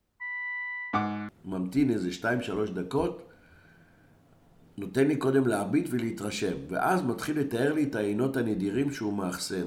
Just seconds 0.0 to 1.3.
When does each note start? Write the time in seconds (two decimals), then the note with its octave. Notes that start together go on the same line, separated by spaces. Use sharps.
0.21 B5
0.93 G#2 F#5 D6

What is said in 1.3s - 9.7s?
ממתין איזה 2-3 דקות, נותן לי קודם להביט ולהתרשם, ואז מתחיל לתאר לי את העינות הנדירים שהוא מאחסן.